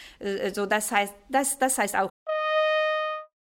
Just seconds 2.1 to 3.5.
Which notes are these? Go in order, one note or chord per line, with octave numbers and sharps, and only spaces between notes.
D#5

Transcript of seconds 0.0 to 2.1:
Äh, so das heißt, das, das heißt auch